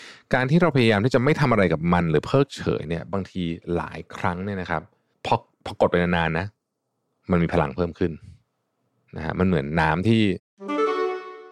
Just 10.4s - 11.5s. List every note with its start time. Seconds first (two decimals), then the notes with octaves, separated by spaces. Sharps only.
10.60 G3
10.69 D4
10.78 A4
10.86 F#4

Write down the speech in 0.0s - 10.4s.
การที่เราพยายามที่จะไม่ทำอะไรกับมันหรือเพิกเฉยเนี่ยบางทีหลายครั้งเนี่ยนะครับพอพอกดไปนานๆนะมันมีพลังเพิ่มขึ้นนะฮะมันเหมือนน้ำที่